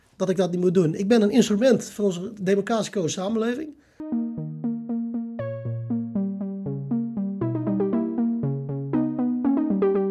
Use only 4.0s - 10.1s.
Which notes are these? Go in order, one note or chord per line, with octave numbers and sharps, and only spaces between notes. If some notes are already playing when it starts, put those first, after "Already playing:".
Already playing: D#4
A#3
D#3
A#3
A#3
A#3
A#2 C#5
A#2
A#3
G3
G3
C#3
A#3
G3
B2 E4
D#4
G3 D#4
G4
A#3 E4
A#3
C#3
C#3
B3 D#4
B3
A#3 C#4
D#4
G3
G4
G3 G4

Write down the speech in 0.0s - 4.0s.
dat ik dat niet moet doen. Ik ben een instrument van onze democratische samenleving.